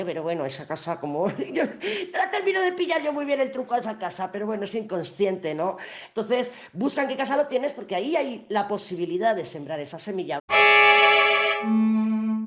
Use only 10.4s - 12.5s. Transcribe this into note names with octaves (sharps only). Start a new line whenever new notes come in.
G#4 C#5 D5 E5
A3